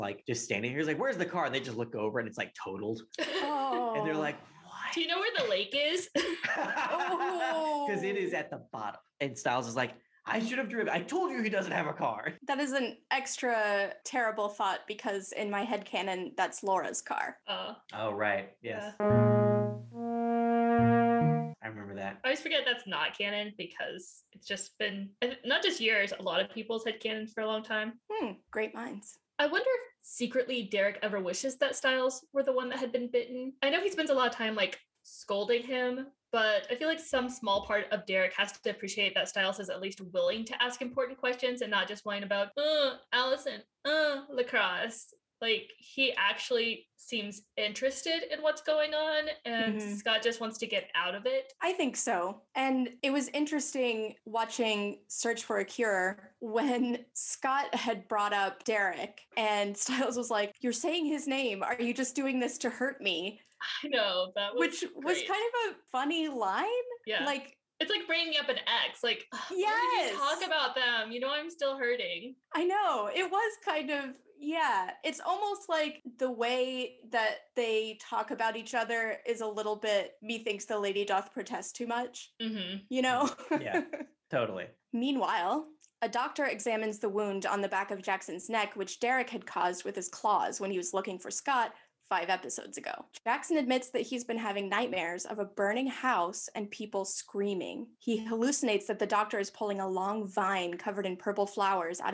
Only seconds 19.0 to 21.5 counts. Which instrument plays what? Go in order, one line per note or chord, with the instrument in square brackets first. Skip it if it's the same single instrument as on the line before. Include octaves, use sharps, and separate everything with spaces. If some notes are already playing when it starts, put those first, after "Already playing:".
Already playing: [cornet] G#3
[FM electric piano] A#2
[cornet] A#3
[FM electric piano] A#2
D#3